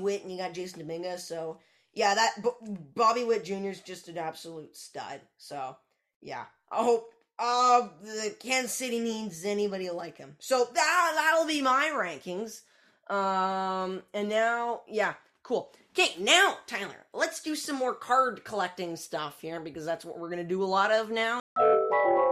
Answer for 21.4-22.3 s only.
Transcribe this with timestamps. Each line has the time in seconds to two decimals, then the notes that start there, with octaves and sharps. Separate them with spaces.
21.56 A4 B4 D#5 F5 F#5 E6
21.72 G4
21.90 G4 D5 G#5 B5 C#6 B6
22.04 F4 C#5 G5
22.16 C5 G#5 B5 C#6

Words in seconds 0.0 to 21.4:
Witt and you got Jasson Dominguez. So yeah, that Bobby Witt Jr. is just an absolute stud. So yeah, I hope uh the Kansas City needs anybody like him. So that that'll be my rankings. Um, and now yeah, cool. Okay, now Tyler, let's do some more card collecting stuff here because that's what we're gonna do a lot of now